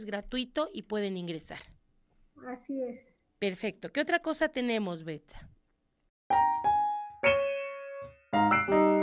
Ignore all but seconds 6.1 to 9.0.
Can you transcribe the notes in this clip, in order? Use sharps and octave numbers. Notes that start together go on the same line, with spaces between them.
G5 A#5
G#5
C#5 C#7 D#7 E7 G7
G#2 F5 A#5
E6 F#6 C7 D7
G3 D#4